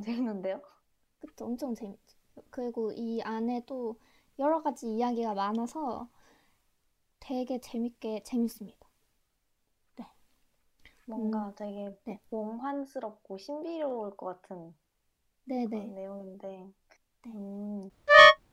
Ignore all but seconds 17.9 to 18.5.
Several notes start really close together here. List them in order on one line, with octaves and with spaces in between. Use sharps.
D5 D#5 C#6